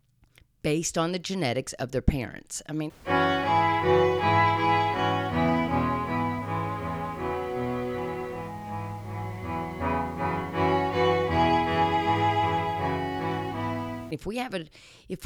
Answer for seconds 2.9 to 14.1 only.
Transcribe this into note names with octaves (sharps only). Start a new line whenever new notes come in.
F#2 E3 C#4 F#4
G#2 E3 E4 G#4
F#2 C#3 E3 F#4 B4
G#2 E3 E4 G#4
G#2 E3 E4 G#4
G#2 E3 C#4 F#4
E2 C#3 E3 B3 E4
E2 B2 G#3 C#4
G#2 E3 B3 E4
G#2 E3 G#3 C#4
E2 E3
E2 C#3 E3 F#3 B3
E2 B2
F#2 E3
G#2 E3 G#3
G#2 E3
G#2 E3 F#3
E2 E3
E2 C#3 E3
F#2 C#3 E3 F#3
F#2 E3 C#4 F#4
F#2 E3 F#4 B4
E2 B2 E4 G#4
F#2 E3 E4 G#4
G#2 E3
F#2 E3
F#2 C#3 E3 C#4 F#4
G#2 E3
G#2 E3 B3 E4